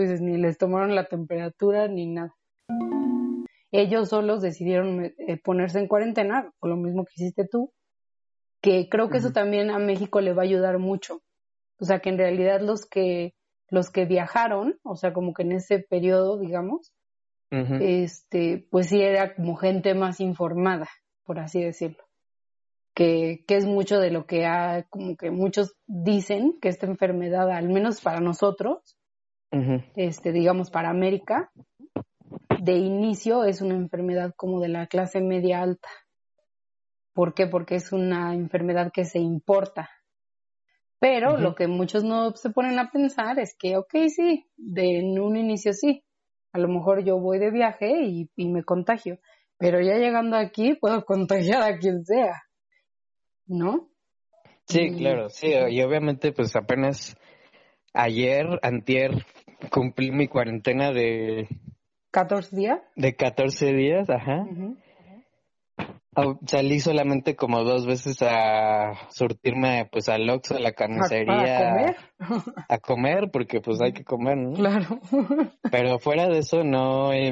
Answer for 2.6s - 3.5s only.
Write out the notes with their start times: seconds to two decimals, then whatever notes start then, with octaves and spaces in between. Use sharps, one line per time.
2.69 A#3
2.81 F4
2.92 C#4
3.03 B3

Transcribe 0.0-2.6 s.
dices, ni les tomaron la temperatura ni nada.